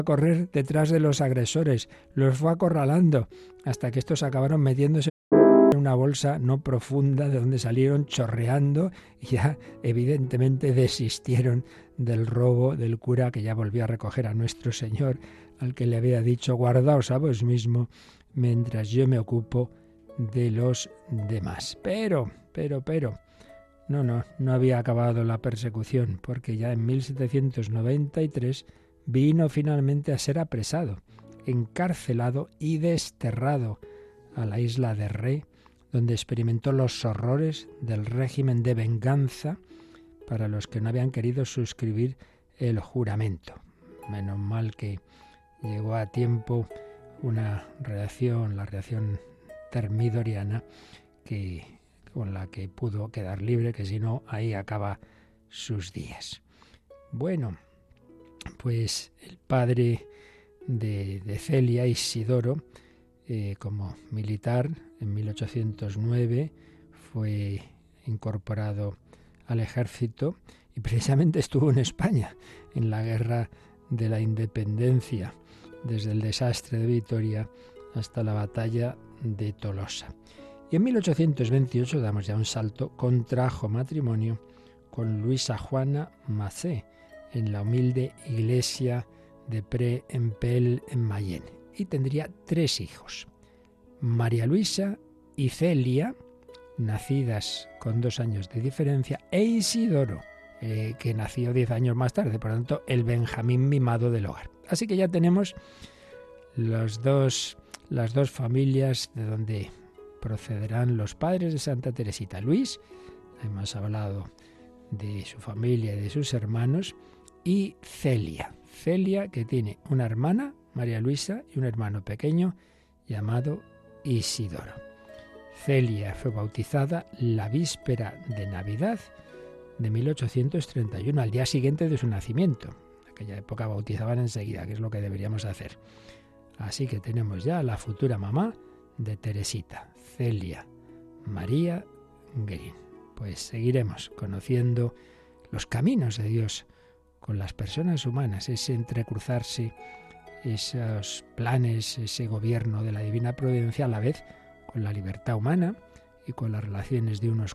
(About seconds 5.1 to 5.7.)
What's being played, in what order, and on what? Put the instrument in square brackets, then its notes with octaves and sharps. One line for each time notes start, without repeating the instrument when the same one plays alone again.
[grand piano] D#3 G#3 C4 E4 G4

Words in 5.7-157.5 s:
en una bolsa no profunda de donde salieron chorreando y ya evidentemente desistieron del robo del cura que ya volvió a recoger a nuestro Señor, al que le había dicho, guardaos a vos mismo, mientras yo me ocupo de los demás. Pero, pero, pero, no, no, no había acabado la persecución, porque ya en 1793 vino finalmente a ser apresado, encarcelado y desterrado a la isla de Ré, donde experimentó los horrores del régimen de venganza para los que no habían querido suscribir el juramento. Menos mal que llegó a tiempo una reacción, la reacción termidoriana que, con la que pudo quedar libre, que si no, ahí acaba sus días. Bueno, pues el padre de, Celia, Isidoro, eh, como militar, en 1809 fue incorporado al ejército y precisamente estuvo en España en la guerra de la independencia, desde el desastre de Vitoria hasta la batalla de Tolosa. Y en 1828 damos ya un salto, contrajo matrimonio con Luisa Juana Macé en la humilde iglesia de Pré en Pel en Mayenne y tendría tres hijos. María Luisa y Celia, nacidas con dos años de diferencia, e Isidoro, eh, que nació diez años más tarde, por lo tanto, el Benjamín mimado del hogar. Así que ya tenemos los dos las dos familias de donde procederán los padres de Santa Teresita. Luis, hemos hablado de su familia y de sus hermanos, y Celia. Celia que tiene una hermana, María Luisa, y un hermano pequeño llamado Isidoro. Celia fue bautizada la víspera de Navidad de 1831, al día siguiente de su nacimiento. En aquella época bautizaban enseguida, que es lo que deberíamos hacer. Así que tenemos ya la futura mamá de Teresita, Celia María Green. Pues seguiremos conociendo los caminos de Dios con las personas humanas, ese entrecruzarse, esos planes, ese gobierno de la divina providencia a la vez con la libertad humana y con las relaciones de unos